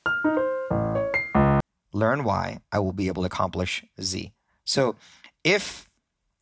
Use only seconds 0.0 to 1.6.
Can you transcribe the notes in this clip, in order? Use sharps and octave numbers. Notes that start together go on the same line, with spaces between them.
F6
D#4
C5
A1
C#5
C7
C#2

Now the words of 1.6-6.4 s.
learn Y, I will be able to accomplish Z. So if